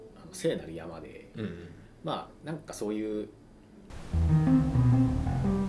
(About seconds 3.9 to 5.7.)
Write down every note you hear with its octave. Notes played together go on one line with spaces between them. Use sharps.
E2
D#3
C4
C#2
B2
C4
D1
F1
G3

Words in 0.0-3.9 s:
聖なる山でうん。まあなんかそういう